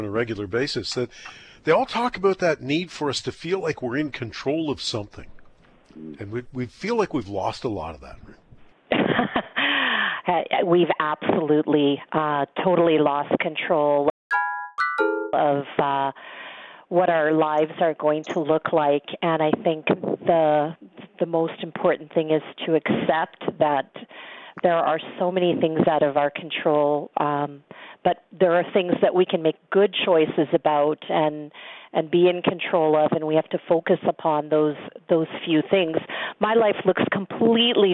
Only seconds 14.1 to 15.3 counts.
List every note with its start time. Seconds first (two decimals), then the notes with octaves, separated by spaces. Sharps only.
14.31 G#5 B5 F6 G#6
14.78 D6 E6 F#6 B6
14.98 E4 G#4 A4 C5 A5 F6